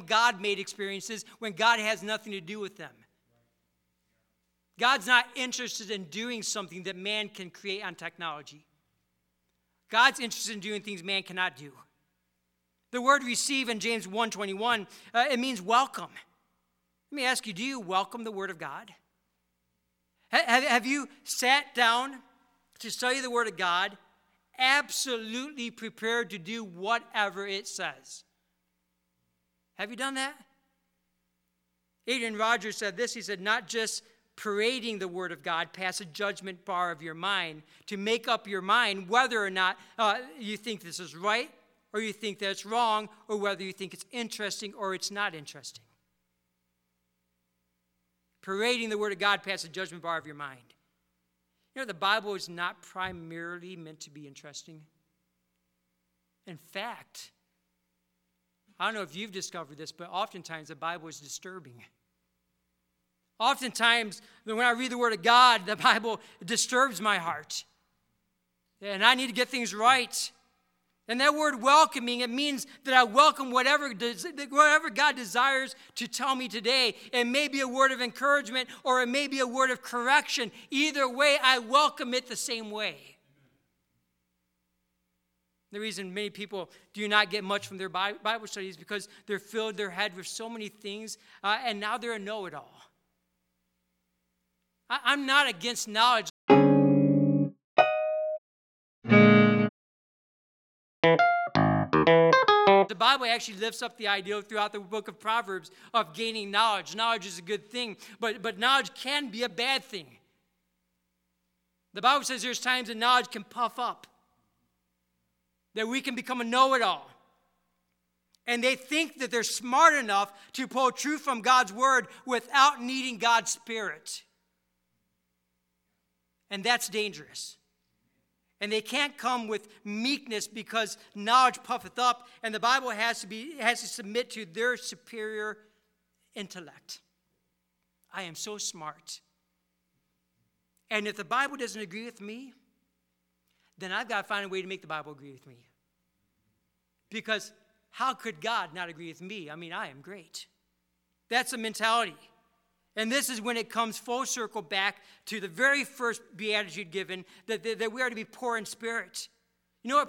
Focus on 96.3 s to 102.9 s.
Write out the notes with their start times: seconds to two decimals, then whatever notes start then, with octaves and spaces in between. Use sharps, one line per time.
96.50 D3 G3 C4 C#4 G#4
97.78 D#5 F#5
99.05 A#2 D3 G#3
101.04 E3
101.19 F5
101.55 G#1
101.93 D#2
102.07 E3
102.33 C5
102.48 G#4
102.67 G3